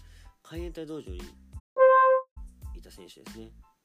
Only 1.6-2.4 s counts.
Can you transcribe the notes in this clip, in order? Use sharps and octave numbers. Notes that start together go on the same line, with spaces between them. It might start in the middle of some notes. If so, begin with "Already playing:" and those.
C5